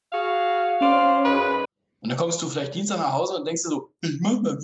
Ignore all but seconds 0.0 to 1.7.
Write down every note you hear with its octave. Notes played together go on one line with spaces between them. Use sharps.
F#4 G#4 F5
C#4 C5 D5 F5
F#2 D#4 G#4 B4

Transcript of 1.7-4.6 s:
Und dann kommst du vielleicht Dienstag nach Hause und denkst dir so, ich mach das